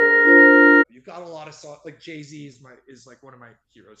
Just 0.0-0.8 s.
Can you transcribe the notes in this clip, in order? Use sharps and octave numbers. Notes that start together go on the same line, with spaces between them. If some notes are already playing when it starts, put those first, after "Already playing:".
Already playing: D4 G#4 A#4 C5
D4 F4 C5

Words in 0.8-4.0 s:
You've got a lot of songs like Jay Z is my is like one of my heroes.